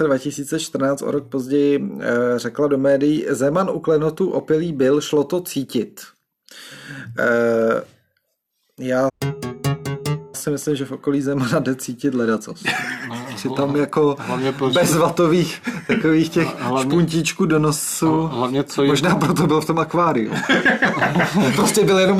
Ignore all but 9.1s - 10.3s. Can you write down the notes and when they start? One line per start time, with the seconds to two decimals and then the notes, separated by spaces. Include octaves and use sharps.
9.22 C#3
9.42 B2
9.64 C#3
9.85 C#3
10.06 D3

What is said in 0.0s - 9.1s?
2014, o rok později, eh, řekla do médií, Zeman u klenotu opilý byl, šlo to cítit. Eh, já